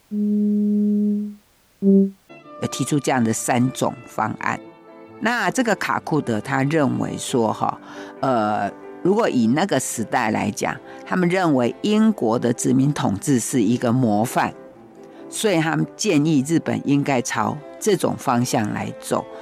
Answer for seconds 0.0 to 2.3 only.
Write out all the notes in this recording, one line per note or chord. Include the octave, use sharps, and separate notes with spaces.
G#3
G3